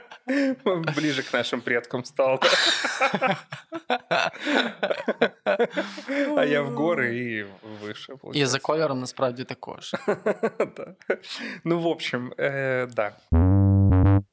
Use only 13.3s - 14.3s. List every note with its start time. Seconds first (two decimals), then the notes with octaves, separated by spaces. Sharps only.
13.32 E2
13.42 F#2
13.51 G2
13.90 F#2
14.03 G2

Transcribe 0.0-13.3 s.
ближе к нашим предкам стал. А я в горы и выше, І за кольором насправді також. Ну, в общем, э, да.